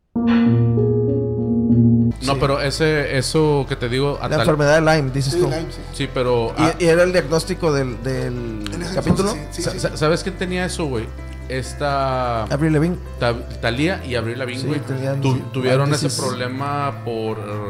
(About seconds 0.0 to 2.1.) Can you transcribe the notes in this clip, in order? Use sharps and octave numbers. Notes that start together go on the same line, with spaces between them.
A#3
A#2
G#4
C#4
A#3
A#2